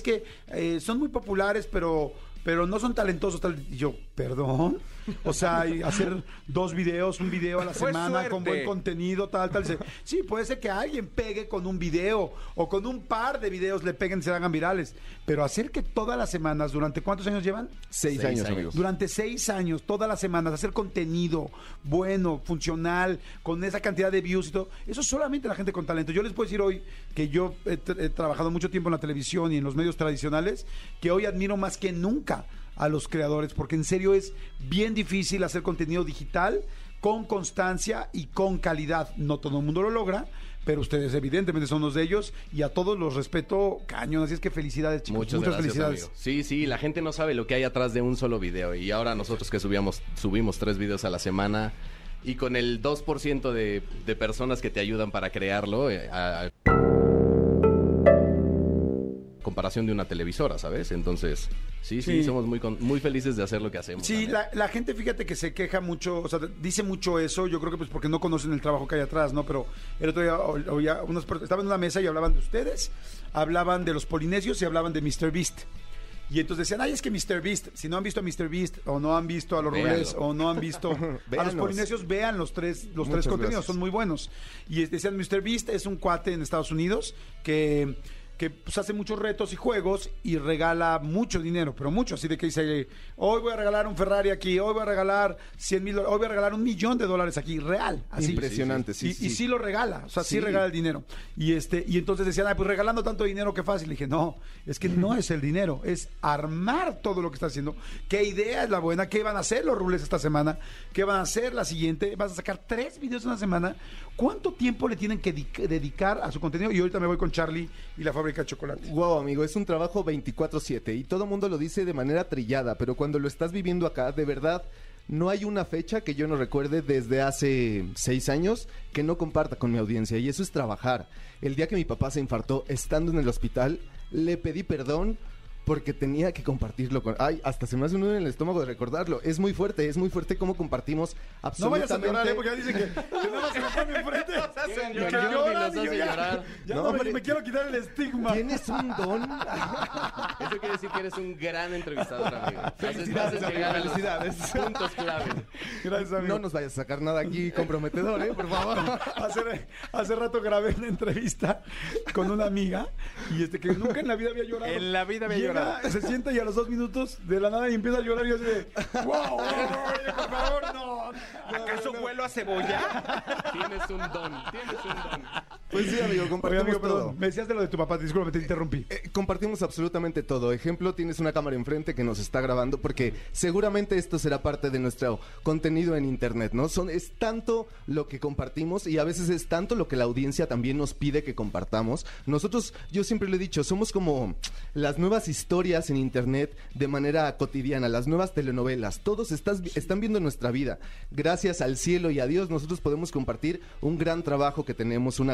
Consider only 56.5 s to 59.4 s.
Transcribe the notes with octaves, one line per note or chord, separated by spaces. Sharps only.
E1 C2 E6 F6 B6
A4
C#5 D5 E5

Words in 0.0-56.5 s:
que eh, son muy populares, pero, pero no son talentosos. Tal. Y yo, perdón. O sea, y hacer dos videos, un video a la semana con buen contenido, tal, tal. Sí, puede ser que alguien pegue con un video o con un par de videos le peguen y se hagan virales. Pero hacer que todas las semanas, ¿durante cuántos años llevan? Seis, Seis años, años. amigo. Durante seis años, todas las semanas, hacer contenido bueno, funcional, con esa cantidad de views y todo. Eso es solamente la gente con talento. Yo les puedo decir hoy que yo he trabajado mucho tiempo en la televisión y en los medios tradicionales, que hoy admiro más que nunca a los creadores, porque en serio es bien difícil hacer contenido digital con constancia y con calidad. No todo el mundo lo logra. Pero ustedes evidentemente son unos de ellos y a todos los respeto cañón. Así es que felicidades, chicos. Muchas, Muchas gracias, felicidades. amigo. Sí, sí, la gente no sabe lo que hay atrás de un solo video. Y ahora nosotros que subíamos, subimos tres videos a la semana y con el 2% de, de personas que te ayudan para crearlo eh, a, a